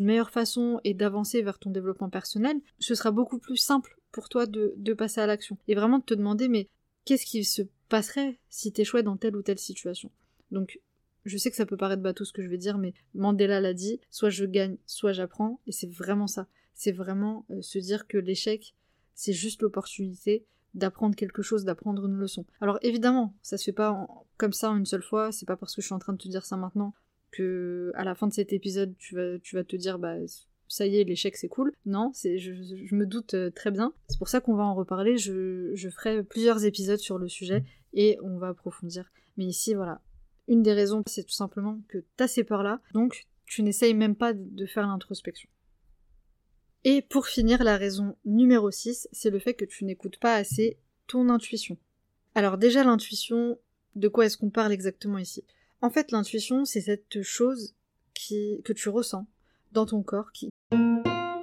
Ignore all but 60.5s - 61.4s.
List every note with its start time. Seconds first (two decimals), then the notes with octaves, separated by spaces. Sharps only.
60.72 A#3
61.05 F4